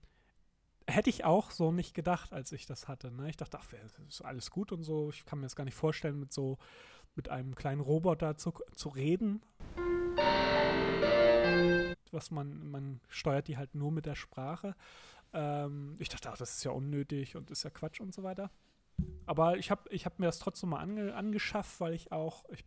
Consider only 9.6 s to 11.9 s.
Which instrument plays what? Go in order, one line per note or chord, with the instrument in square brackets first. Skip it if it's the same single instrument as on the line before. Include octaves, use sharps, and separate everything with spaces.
[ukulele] F4
[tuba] C2 [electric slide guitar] A3 G4 A#5 [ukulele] D5
[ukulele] A5
[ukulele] E4 D5 [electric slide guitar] F4 A#4
[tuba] F3 [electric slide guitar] C5 [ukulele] G#5